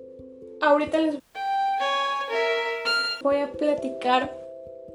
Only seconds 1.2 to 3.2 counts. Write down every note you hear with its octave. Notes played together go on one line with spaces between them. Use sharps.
G5
C#5 G#5
A#4 E5
F6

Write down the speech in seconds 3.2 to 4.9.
voy a platicar